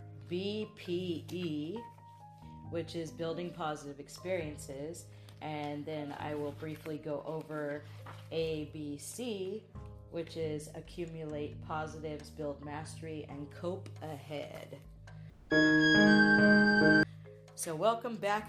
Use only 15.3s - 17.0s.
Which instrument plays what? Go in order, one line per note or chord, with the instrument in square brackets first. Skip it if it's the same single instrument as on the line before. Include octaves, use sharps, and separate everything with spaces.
[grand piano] D#3 [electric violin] G#6
[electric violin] G#6
[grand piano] G#3
[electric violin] G6
[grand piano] G#3
D#3